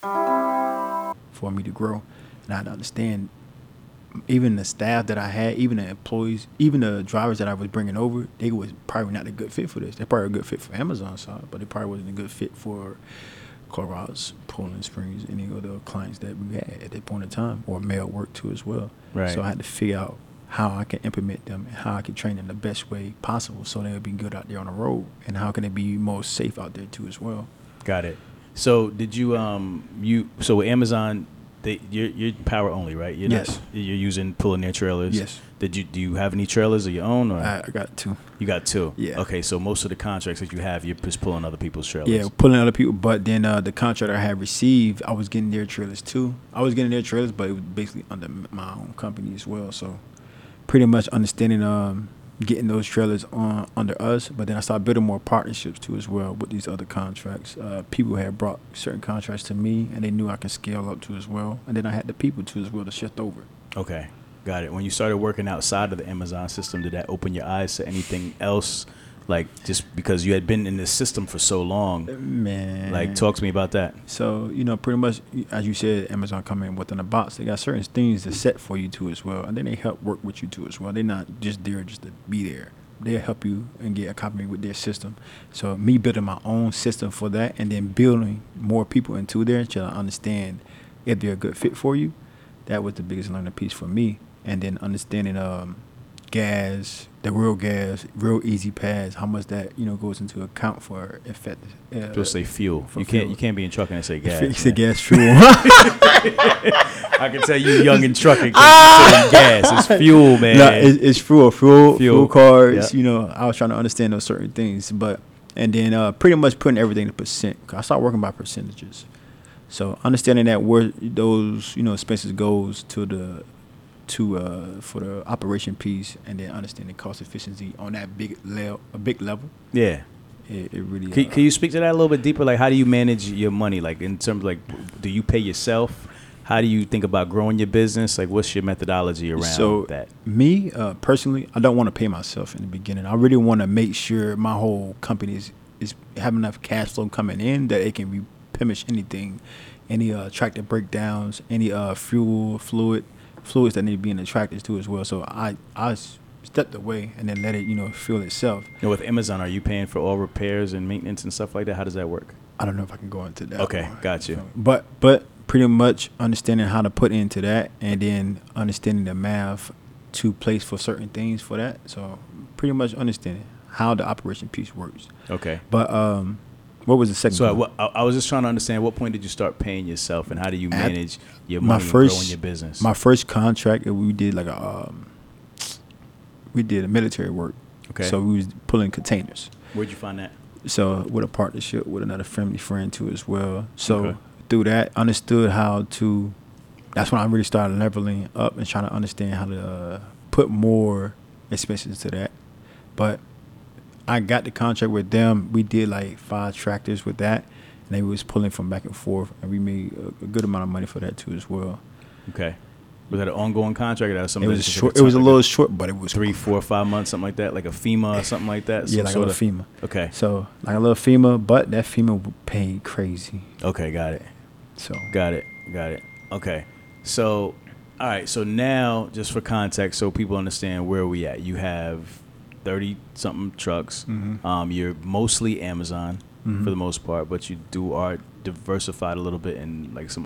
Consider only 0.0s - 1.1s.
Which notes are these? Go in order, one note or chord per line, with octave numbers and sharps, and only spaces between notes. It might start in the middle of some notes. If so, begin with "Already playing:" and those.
G3
E4
C4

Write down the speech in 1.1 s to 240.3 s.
for me to grow, and I had to understand even the staff that I had, even the employees, even the drivers that I was bringing over, they was probably not a good fit for this. They're probably a good fit for Amazon side, but they probably wasn't a good fit for Clorox, Poland Springs, any of the clients that we had at that point in time, or mail work too as well. Right. So I had to figure out how I can implement them and how I can train them the best way possible, so they'll be good out there on the road, and how can they be most safe out there too as well. Got it. So did you um you so with Amazon they you're, you're power only right? You're Yes. Not, you're using pulling their trailers. Yes. Did you do you have any trailers of your own or I, got two. you got two? Yeah. Okay, so most of the contracts that you have, you're just pulling other people's trailers. Yeah, pulling other people. But then uh, the contract I had received, I was getting their trailers too. I was getting their trailers, but it was basically under my own company as well. So pretty much understanding um, getting those trailers on under us. But then I started building more partnerships too as well with these other contracts. Uh, people had brought certain contracts to me, and they knew I could scale up to as well. And then I had the people too as well to shift over. Okay, got it. When you started working outside of the Amazon system, did that open your eyes to anything else? Like just because you had been in this system for so long. Man, Like, talk to me about that. So you know, pretty much as you said, Amazon come in within a box. They got certain things to set for you too as well, and then they help work with you too as well. They're not just there just to be there. They'll help you and get accompanied with their system. So me building my own system for that, and then building more people into there until I understand if they're a good fit for you. That was the biggest learning piece for me, and then understanding um, gas, the real gas, real E-ZPass, how much that you know goes into account for effective. Uh, Just say fuel. for You can't fuel. you can't be in trucking and say gas. The man. gas fuel. I can tell you young in trucking saying gas. It's fuel, man. no, it's, it's fuel, fuel, Fuel. fuel cards. Yeah. You know, I was trying to understand those certain things, but and then uh, pretty much putting everything to percent. I started working by percentages, so understanding that where those you know expenses goes to the to uh for the operation piece, and then understanding cost efficiency on that big level, a big level. yeah. It, it really. Can, uh, can you speak to that a little bit deeper? Like, how do you manage your money? Like, in terms of like, do you pay yourself? How do you think about growing your business? Like, what's your methodology around so that? me uh, personally i don't want to pay myself in the beginning i really want to make sure my whole company is, is have enough cash flow coming in that it can replenish anything any uh, tractor breakdowns any uh, fuel fluid fluids that need to be in the tractors too as well so I I stepped away and then let it you know feel itself know, with Amazon, are you paying for all repairs and maintenance and stuff like that? How does that work? i don't know if i can go into that Okay, more. got you. but but pretty much understanding how to put into that and then understanding the math to place for certain things for that so pretty much understanding how the operation piece works. Okay. But um, what was the second? So I, I, I was just trying to understand what point did you start paying yourself, and how do you At manage your my money and growing first- your business? my first contract, uh, we did like a um, we did a military work. Okay. So we was pulling containers. Where'd you find that? So with a partnership with another family friend too as well. So Okay. through that, understood how to. That's when I really started leveling up and trying to understand how to uh, put more expenses to that. But I got the contract with them. We did like five tractors with that, and they was pulling from back and forth, and we made a, a good amount of money for that too as well. Okay. Was that an ongoing contract or that was It something? was short. It was a like little short, but it was three, four, five months, something like that, like a FEMA or something like that. Yeah, like a little of- FEMA. Okay. So like a little FEMA, but that FEMA paid crazy. Okay, got it. So Got it. Got it. Okay. So, all right. So now, just for context, so people understand where we at. You have thirty something trucks. Mhm. Um, you're mostly Amazon Mhm. for the most part, but you do are diversified a little bit in like some